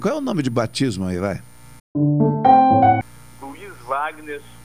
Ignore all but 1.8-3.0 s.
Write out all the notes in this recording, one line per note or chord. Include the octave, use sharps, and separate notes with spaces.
D3
A3
C4 G5
A2
F#5